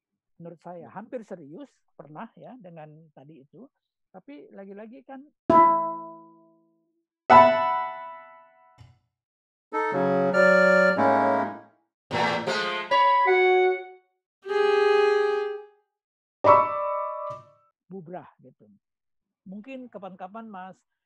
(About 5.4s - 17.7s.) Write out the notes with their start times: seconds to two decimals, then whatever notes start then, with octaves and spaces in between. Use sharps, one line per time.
5.50 E4
7.30 E5 F#5 A5 B5
9.73 D#4 A4
9.92 C#3 F#3
10.34 F#3 D5 F6
10.97 A2 G#3 A#3 C#4 D#4 E4
12.11 E2 A2 A3
12.47 F3 G#3 A3
12.91 C#5 B5
13.27 F#4 F#5
14.46 G4 G#4
16.44 D5 D#5 B5 C#6 E6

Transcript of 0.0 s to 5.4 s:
Menurut saya hampir serius pernah ya dengan tadi itu, tapi lagi-lagi kan